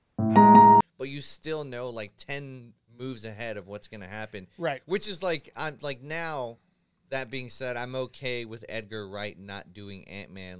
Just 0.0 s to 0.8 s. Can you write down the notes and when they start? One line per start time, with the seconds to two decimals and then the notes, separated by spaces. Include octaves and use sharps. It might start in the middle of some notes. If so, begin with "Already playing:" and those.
0.19 A2
0.36 G#3 A#5
0.54 G#3 A#5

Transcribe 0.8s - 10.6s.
but you still know like 10 moves ahead of what's going to happen. Right. Which is like I'm like now that being said, I'm okay with Edgar Wright not doing Ant-Man.